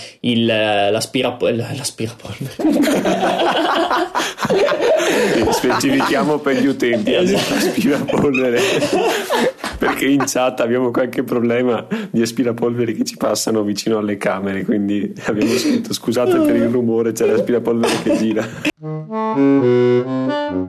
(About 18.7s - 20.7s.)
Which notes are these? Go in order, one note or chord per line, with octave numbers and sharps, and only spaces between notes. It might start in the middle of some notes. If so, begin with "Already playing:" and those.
D#3
A3
C#3
B2
C3
D4
F#2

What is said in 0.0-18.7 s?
il, l'aspirapolvere. l'aspirapolvere. Specifichiamo per gli utenti esatto. l'aspirapolvere perché in chat abbiamo qualche problema di aspirapolveri che ci passano vicino alle camere, quindi abbiamo scritto scusate per il rumore, c'è l'aspirapolvere che gira.